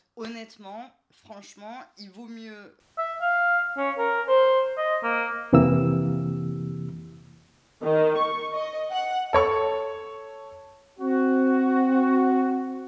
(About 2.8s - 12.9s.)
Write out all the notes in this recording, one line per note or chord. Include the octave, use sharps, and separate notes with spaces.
E5
F5
C#4
A#4
C5
D#5
A#3
F2 C3 E3 A#3 G4 E6
D#3
C#6
D#5
F#5
A4 C#5 C#6
C4 F#4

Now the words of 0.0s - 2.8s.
Honnêtement, franchement, il vaut mieux.